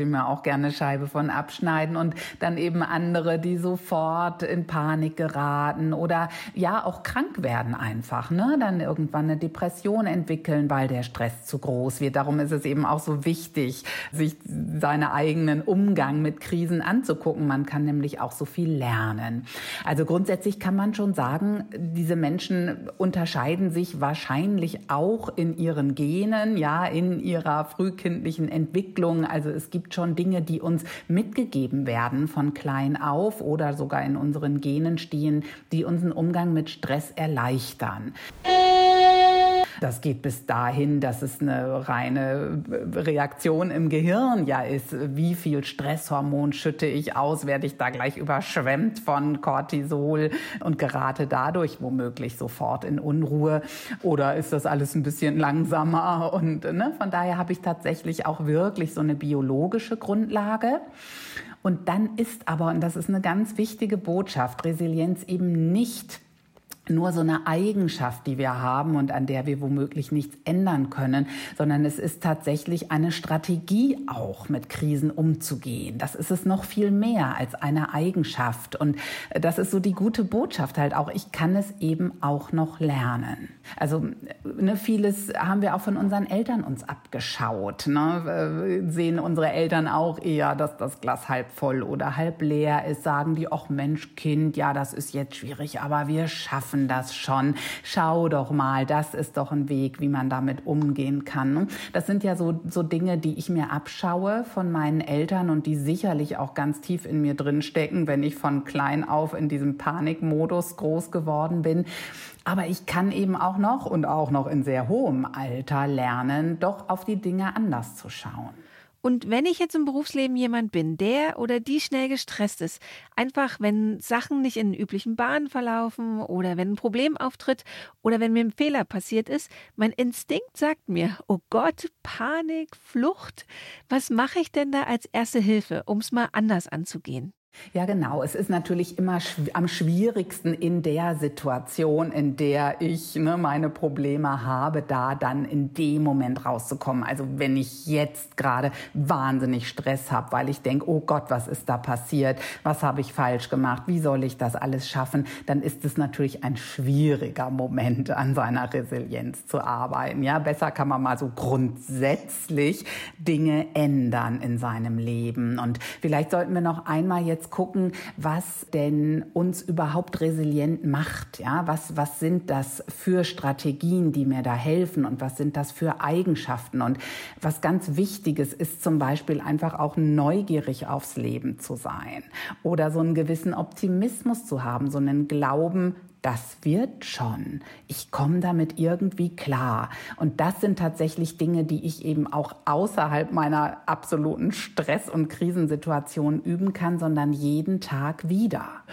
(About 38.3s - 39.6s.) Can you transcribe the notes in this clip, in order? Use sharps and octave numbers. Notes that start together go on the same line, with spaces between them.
F#4